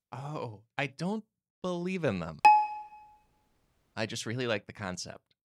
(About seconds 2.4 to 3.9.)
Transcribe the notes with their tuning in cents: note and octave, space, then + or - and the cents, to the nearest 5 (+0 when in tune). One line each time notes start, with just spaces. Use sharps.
G#5 +30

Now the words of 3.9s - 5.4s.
I just really like the concept.